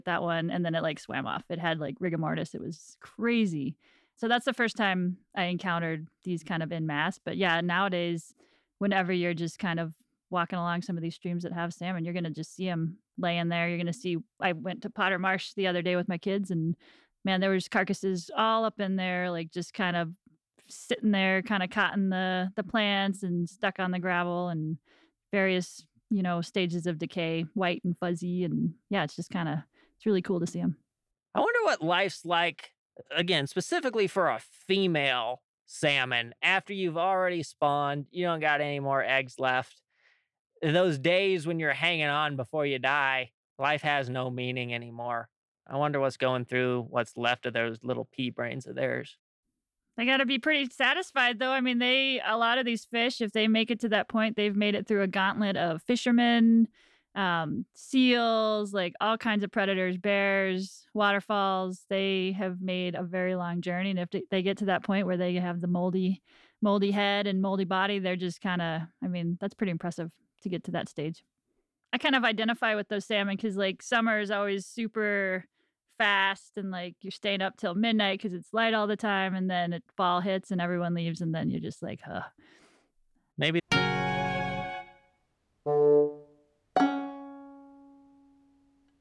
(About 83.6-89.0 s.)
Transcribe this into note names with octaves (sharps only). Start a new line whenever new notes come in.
D#1 C#3 F#3 F4 A#4 C#5 F#5 G#5
D3
C#4 F#5